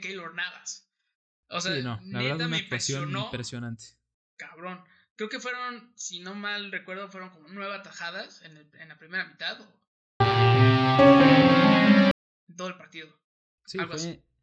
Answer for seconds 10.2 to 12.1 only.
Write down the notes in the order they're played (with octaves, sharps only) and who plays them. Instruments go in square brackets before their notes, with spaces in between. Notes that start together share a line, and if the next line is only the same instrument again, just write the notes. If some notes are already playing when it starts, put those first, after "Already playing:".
Already playing: [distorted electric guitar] A#2 [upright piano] G4
[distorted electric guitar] C3
[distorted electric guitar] C#3 [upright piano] C#4
[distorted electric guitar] D#3 [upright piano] C4
[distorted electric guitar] F3
G#3
G3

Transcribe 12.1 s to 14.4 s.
en todo el partido. Sí, fue,